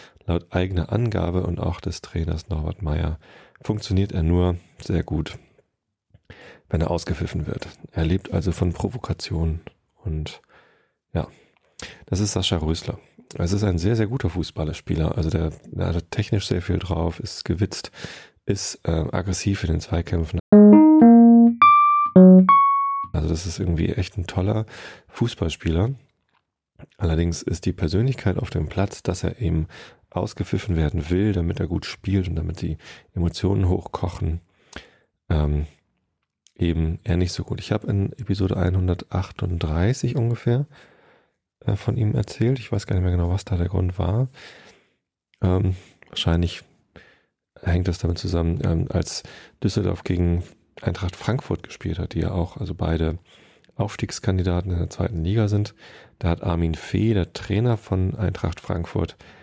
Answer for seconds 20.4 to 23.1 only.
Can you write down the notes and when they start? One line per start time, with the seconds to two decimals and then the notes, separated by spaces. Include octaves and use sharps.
20.52 G#3
20.73 D#4
21.02 A#3
21.62 D6
22.16 F#3
22.49 C#6